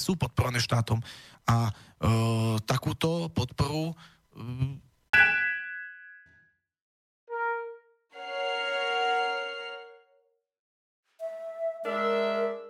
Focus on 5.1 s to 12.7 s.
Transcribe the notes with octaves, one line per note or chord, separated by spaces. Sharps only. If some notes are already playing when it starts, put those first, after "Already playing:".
F#6 G#6 B6 D7 E7
A#4
A#4 C#5 F#5 F6 C7
E5
G#3 D4 A#4 E5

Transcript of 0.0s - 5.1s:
sú podporované štátom. A e, takúto podporu e,